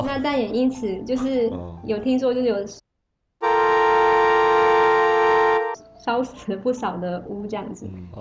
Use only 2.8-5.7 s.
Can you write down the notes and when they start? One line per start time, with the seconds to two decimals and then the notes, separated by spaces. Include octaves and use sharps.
3.43 F4 A4 A#4 G5 A#5 D6